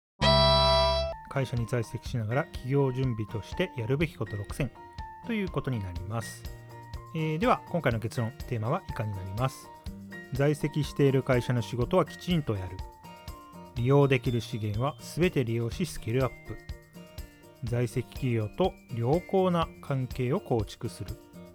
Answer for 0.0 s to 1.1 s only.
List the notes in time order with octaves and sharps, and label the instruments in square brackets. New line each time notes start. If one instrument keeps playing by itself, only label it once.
[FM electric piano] C#2 [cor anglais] G3 [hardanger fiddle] E5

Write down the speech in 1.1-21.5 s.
会社に在籍しながら企業準備としてやるべきこと6選 ということになります、えーでは今回の結論テーマは以下になります？在籍している会社の仕事はきちんとやる。利用できる資源は全て利用しスキルアップ。在籍企業と良好な関係を構築する。